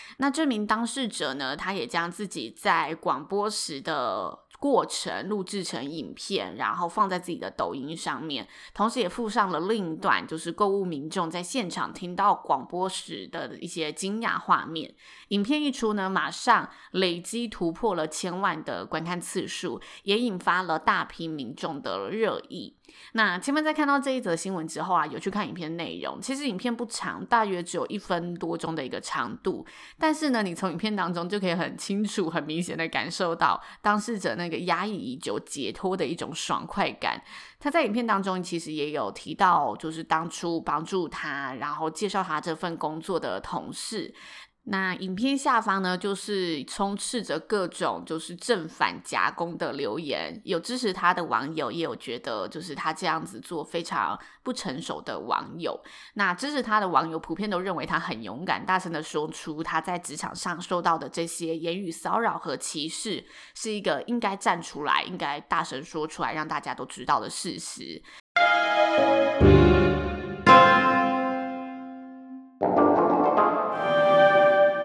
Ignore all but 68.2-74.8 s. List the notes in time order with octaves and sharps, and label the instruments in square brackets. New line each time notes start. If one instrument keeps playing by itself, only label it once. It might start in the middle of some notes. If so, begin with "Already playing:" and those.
[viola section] E4 D#5 G#5 [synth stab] F5
[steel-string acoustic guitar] C#4
[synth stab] D2 G2 G3 [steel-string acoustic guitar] F3 [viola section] G#3 F4 F#4
[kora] C4 F4
[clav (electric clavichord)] B1 G2
G1 D2 A#3 D4 G4
E3 F3 A3 C#4 F4
F#3 C#4 D4 F#4
A4 C5 D5
A3 F4 G#4 D#5
[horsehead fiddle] D5 G5